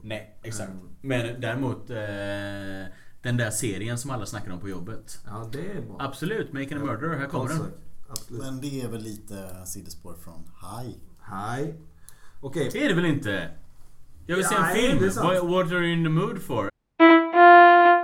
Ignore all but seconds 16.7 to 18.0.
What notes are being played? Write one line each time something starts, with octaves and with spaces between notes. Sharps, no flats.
E4
F4